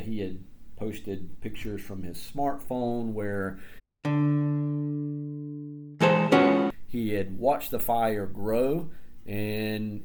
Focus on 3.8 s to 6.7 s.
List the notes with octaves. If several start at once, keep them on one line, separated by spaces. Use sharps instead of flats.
D3
E3 G#3 A4 C5
G#3 B3 C#4 F4 F#4